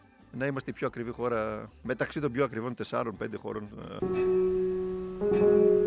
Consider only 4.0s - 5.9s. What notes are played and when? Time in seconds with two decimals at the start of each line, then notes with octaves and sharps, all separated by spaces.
4.02 F#3
5.21 G#3
5.31 F#3
5.41 G#3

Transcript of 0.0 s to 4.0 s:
να είμαστε η πιο ακριβή χώρα μεταξύ των πιο ακριβών 4-5 χώρων